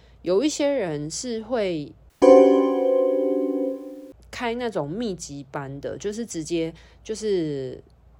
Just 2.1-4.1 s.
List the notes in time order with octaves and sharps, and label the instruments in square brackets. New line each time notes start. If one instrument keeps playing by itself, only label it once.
[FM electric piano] C#4 D4 F#4 G4 B4 C5